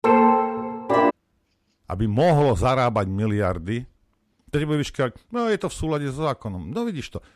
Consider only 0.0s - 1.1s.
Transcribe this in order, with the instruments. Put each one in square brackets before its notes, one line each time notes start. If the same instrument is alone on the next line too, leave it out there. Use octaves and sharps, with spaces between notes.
[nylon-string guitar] A#3 A#4 G5 [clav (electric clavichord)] A4 C5
[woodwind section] A#2 B5 [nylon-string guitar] D4 E5 [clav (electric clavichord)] G4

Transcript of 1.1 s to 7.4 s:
aby mohlo zarábať miliardy, Teď bude vyškať, no je to v súlade so zákonom. No vidíš to.